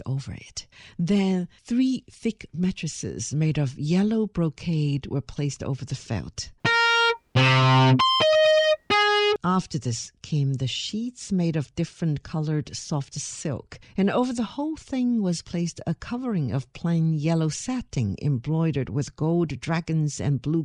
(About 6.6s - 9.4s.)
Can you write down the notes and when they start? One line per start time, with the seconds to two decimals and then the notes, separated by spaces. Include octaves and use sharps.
6.66 A#4
7.37 C3
8.00 C6
8.22 D#5
8.91 G#4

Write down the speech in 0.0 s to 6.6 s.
over it. Then three thick mattresses made of yellow brocade were placed over the felt.